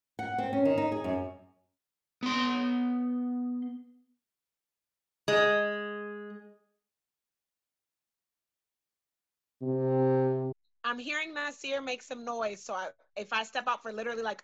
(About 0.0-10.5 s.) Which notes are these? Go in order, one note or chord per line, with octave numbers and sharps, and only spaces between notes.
F#5
C4
C#4
D#3
D#4
G#4
F#2
B3 C6
G#3
C3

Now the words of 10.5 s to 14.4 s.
I'm hearing Nasir make some noise, so I, if I step out for literally like